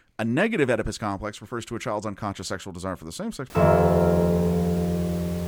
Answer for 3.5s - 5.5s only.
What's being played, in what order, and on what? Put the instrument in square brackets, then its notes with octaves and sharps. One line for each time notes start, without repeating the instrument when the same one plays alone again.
[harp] D#1 F2 A#3 E5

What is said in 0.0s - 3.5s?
A negative Oedipus complex refers to a child's unconscious sexual desire for the same sex